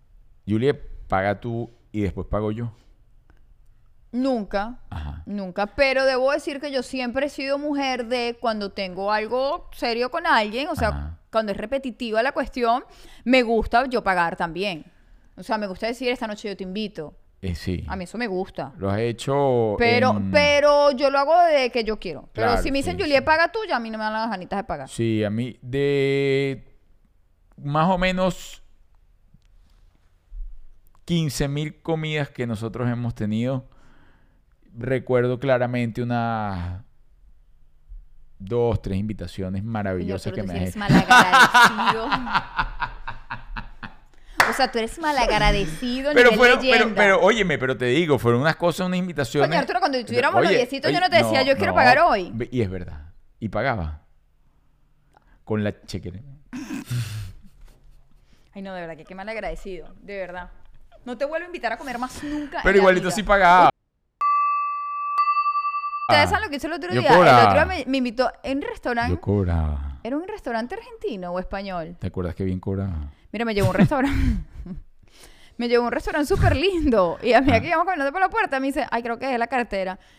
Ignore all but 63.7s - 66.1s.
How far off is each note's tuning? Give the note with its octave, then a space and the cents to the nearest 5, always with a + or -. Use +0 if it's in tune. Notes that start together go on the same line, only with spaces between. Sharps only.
D6 -20
D6 -5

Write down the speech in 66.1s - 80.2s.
Ustedes saben lo que hice el otro Yo día. El otro día me, me invitó en un restaurante. Yo cobraba. ¿Era un restaurante argentino o español? ¿Te acuerdas que bien cobraba? Mira, me llevó a un restaurante. me llevó a un restaurante súper lindo. Y a mí Ah. aquí íbamos caminando por la puerta, me dice, ay, creo que dejé la cartera.